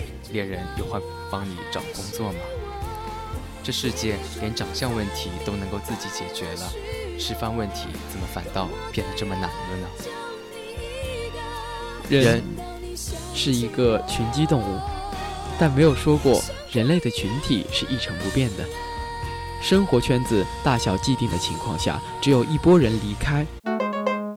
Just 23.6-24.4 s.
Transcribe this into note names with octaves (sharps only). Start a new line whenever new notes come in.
A3 F#4
G#3 C5
G#3 C#5
C5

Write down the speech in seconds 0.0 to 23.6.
恋人又会帮你找工作吗？这世界连长相问题都能够自己解决了，吃饭问题怎么反倒变得这么难了呢？人是一个群居动物，但没有说过人类的群体是一成不变的。生活圈子大小既定的情况下，只有一拨人离开，